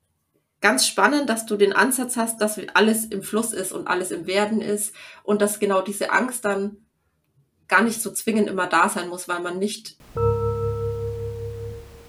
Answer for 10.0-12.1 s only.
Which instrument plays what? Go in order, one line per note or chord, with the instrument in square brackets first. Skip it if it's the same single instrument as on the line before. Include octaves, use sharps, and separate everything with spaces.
[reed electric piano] C#2 G#2 A#4 E6